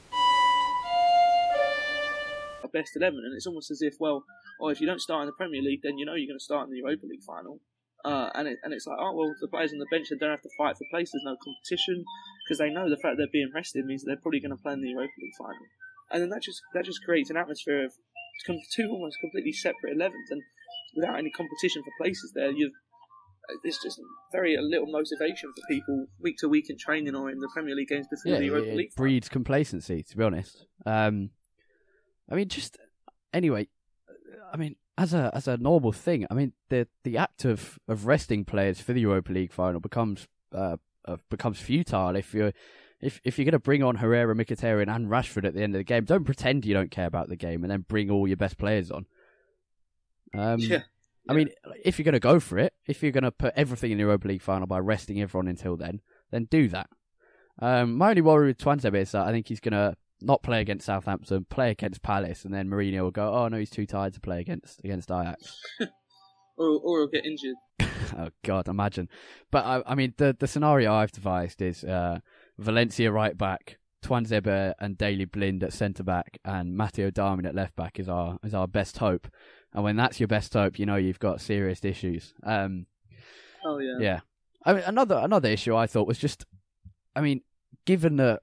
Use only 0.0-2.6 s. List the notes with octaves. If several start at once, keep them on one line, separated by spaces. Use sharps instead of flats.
B5
F5
D5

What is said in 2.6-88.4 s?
our best 11, and it's almost as if, well, oh, if you don't start in the Premier League, then you know you're going to start in the Europa League final. Uh, and it, and it's like, oh well, the players on the bench they don't have to fight for place. There's no competition because they know the fact they're being rested means they're probably going to play in the Europa League final. And then that just that just creates an atmosphere of two almost completely separate 11s, and without any competition for places there, you've there's just very little motivation for people week to week in training or in the Premier League games before yeah, the Europa it League. breeds complacency, to be honest. Um, I mean, just anyway. I mean, as a as a normal thing, I mean, the the act of, of resting players for the Europa League final becomes uh, uh becomes futile if you're if if you're going to bring on Herrera, Mkhitaryan, and Rashford at the end of the game. Don't pretend you don't care about the game and then bring all your best players on. Um, yeah. I mean, if you're going to go for it, if you're going to put everything in the Europa League final by resting everyone until then, then do that. Um, my only worry with Tuanzebe is that I think he's going to not play against Southampton, play against Palace, and then Mourinho will go, "Oh no, he's too tired to play against against Ajax." or or he'll get injured. oh God, imagine. But I, I, mean, the the scenario I've devised is uh, Valencia right back, Tuanzebe and Daley Blind at centre back, and Matteo Darmian at left back is our is our best hope. And when that's your best hope, you know you've got serious issues. Um, oh yeah. Yeah. I mean, another another issue I thought was just, I mean, given that.